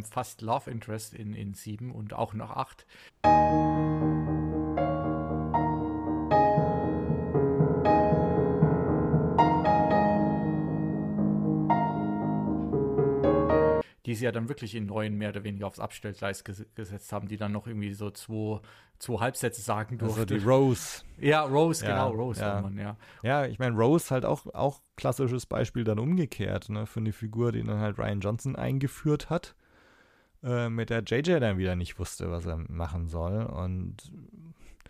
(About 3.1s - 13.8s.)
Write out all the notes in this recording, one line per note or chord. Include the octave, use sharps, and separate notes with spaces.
D#2 D#5 G#5
D#3
D#3
D#2
D#2
D#3
D#3 C#5 F5
D#2
D#2
D#3 F5 A#5
D#3
D#2
C#3 D#5 G#5
F1
D#2
F1
C#3
F1
D#2 D#5 G#5
F1
C#3
F1
D#2
F1
D#3 F5 A#5
G#1 D#5 G#5
G#2 D#5 G#5
G#1
D#3
G#1
G#2
G#1
D#3
G#1 F5 A#5
G#2
G#1
D#2
C#3
C#3
D#2 G#4 C#5
D#2 A#4 D#5